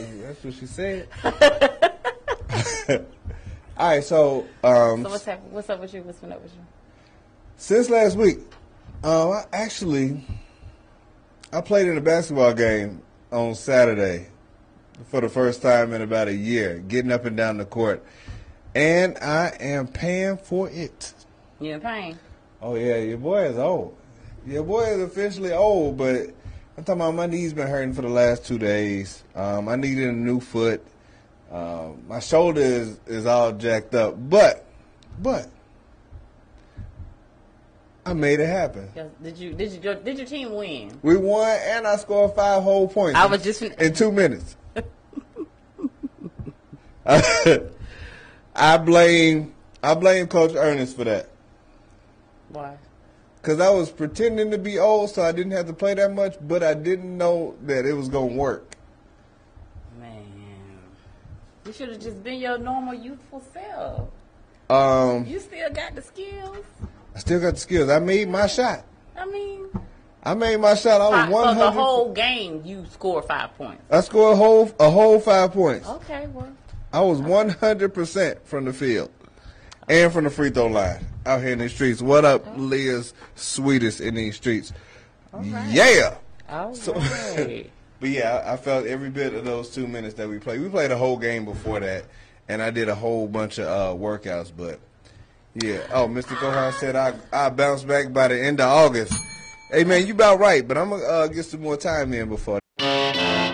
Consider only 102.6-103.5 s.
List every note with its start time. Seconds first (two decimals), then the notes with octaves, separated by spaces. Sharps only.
102.80 C#3 C#4 D5
103.14 F2 A2 B4 C5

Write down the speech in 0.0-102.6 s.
That's what she said. All right, so, um, So what's happening? What's up with you? What's been up with you? since last week, um, I actually I played in a basketball game on Saturday for the first time in about a year, getting up and down the court, and I am paying for it. You in pain? Oh yeah, your boy is old. Your boy is officially old, but I'm talking about my knees been hurting for the last two days. Um, I needed a new foot. Um, my shoulder is, is all jacked up, but but I made it happen. Did you? Did you? Did your team win? We won, and I scored five whole points. I was just. in two minutes. I blame I blame Coach Ernest for that Why? because I was pretending to be old, so I didn't have to play that much, but I didn't know that it was gonna work. Man, you should have just been your normal youthful self. Um, You still got the skills. I still got the skills. I made my shot. I mean, I made my shot. I was one so the whole game you scored five points. I scored a whole a whole five points. Okay, well, I was one hundred percent from the field and from the free throw line out here in these streets. What up, Leah's sweetest in these streets? right. Yeah. all So- right. But yeah, I I felt every bit of those two minutes that we played. We played a whole game before that, and I did a whole bunch of uh, workouts. But yeah, oh, Mr. Gohan said I I bounce back by the end of August. Hey man, you about right, but I'm gonna uh, get some more time in before